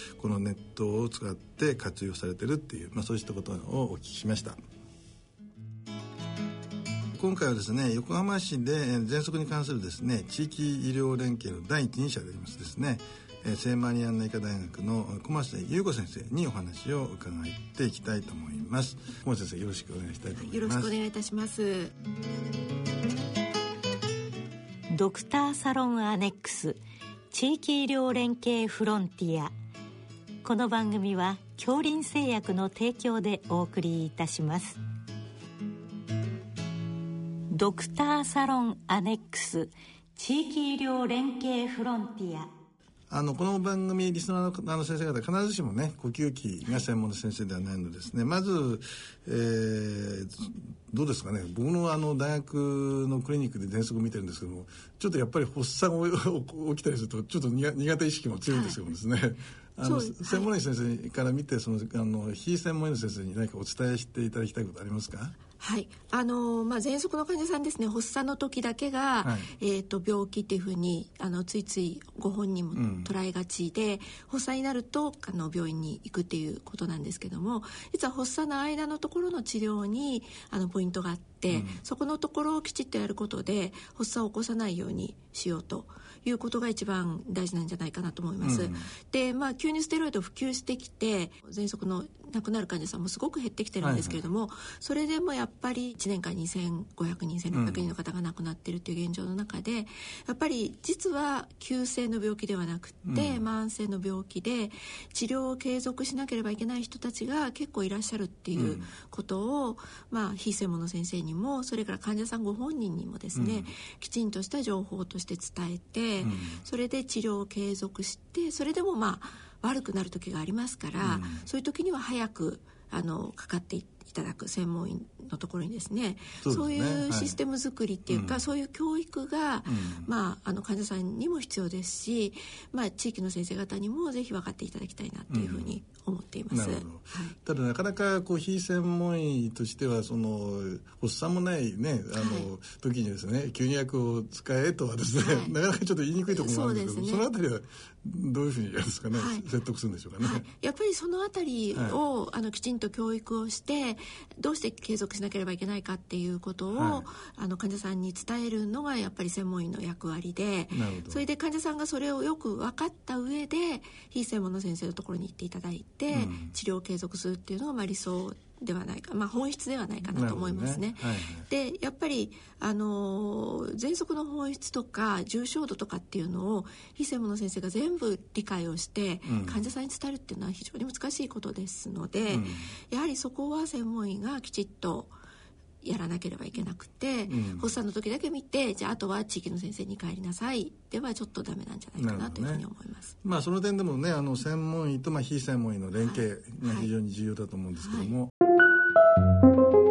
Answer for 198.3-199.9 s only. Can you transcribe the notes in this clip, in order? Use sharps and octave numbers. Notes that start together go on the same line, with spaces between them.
F4
F#6
E5
F#2
C4
C5
G#4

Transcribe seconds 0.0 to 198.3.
このネットを使って活用されてるっていう、まあ、そうしたことをお聞きしました。今回はですね横浜市で喘息に関するですね地域医療連携の第一人者でありますですね聖マリアンナ医科大学の小松優子先生にお話を伺っていきたいと思います。小松先生よろしくお願いしたいと思います。よろしくお願いいたします。ドクターサロンアネックス地域医療連携フロンティア。この番組は恐林製薬の提供でお送りいたします。ドクターサロンアネックス地域医療連携フロンティア。あの、この番組、リスナーのあの先生方、必ずしもね、呼吸器が専門の先生ではないのですね。まず、えー、どうですかね。僕のあの、大学のクリニックで喘息見てるんですけども、ちょっとやっぱり発作が起きたりすると、ちょっと苦手意識も強いんですけどもですね。あの、専門医先生から見てそのあの非専門医の先生に何かお伝えしていただきたいことありますか？はい、あのまあ喘息の患者さんですね。発作の時だけが、はい、えっ、と病気っていうふうにあのついついご本人も捉えがちで、うん、発作になるとあの病院に行くっていうことなんですけども実は発作の間のところの治療にあのポイントがあって。、うん、そこのところをきちっとやることで発作を起こさないようにしようということが一番大事なんじゃないかなと思います。うん、で、まあ急にステロイド普及してきて喘息の亡くなる患者さんもすごく減ってきてるんですけれども、はいはい、それでもやっぱり1年間2500人1600人の方が亡くなってるっていう現状の中で、やっぱり実は急性の病気ではなくて、うん、慢性の病気で治療を継続しなければいけない人たちが結構いらっしゃるっていうことを、まあ非専門の先生ににもそれから患者さんご本人にもですね、うん、きちんとした情報として伝えて、うん、それで治療を継続してそれでもまあ悪くなる時がありますから、うん、そういう時には早くあのかかっていいただく専門医のところにですねそう、ね,、いうシステム作りっていうか、はい、そういう教育が、うん、まあ、あの患者さんにも必要ですし、まあ、地域の先生方にもぜひ分かっていただきたいなというふうに思っています。うんはい、ただなかなかこう非専門医としてはその発作もないねあの、はい、時にですね吸入薬を使えとはですね、 なかなかちょっと言いにくいところもあるんですけどそ、ね,、のあたりはどういうふうにやるんですかね、説得するんでしょうかね。やっぱりそのあたりを、あのきちんと教育をしてどうして継続しなければいけないかっていうことを、はい、あの患者さんに伝えるのがやっぱり専門医の役割でそれで患者さんがそれをよく分かった上で非専門の先生のところに行っていただいて、うん、治療を継続するっていうのがまあ理想ではないか、まあ、本質ではないかなと思いますね。ね。はいはい、でやっぱりあの喘息の本質とか重症度とかっていうのを非専門の先生が全部理解をして、うん、患者さんに伝えるっていうのは非常に難しいことですので、うん、やはりそこは専門医がきちっとやらなければいけなくて、うん、発作の時だけ見てじゃああとは地域の先生に帰りなさいではちょっとダメなんじゃないかなというふうに思います。ね、まあその点でもねあの専門医とまあ非専門医の連携が非常に重要だと思うんですけども、はい。